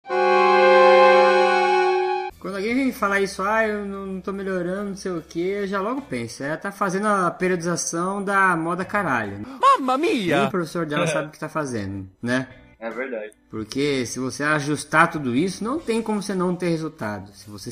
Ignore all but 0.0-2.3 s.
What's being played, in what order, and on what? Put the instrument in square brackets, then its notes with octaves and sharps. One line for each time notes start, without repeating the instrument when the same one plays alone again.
[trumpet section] G3 C5 [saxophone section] F#4 [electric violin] G5 G#5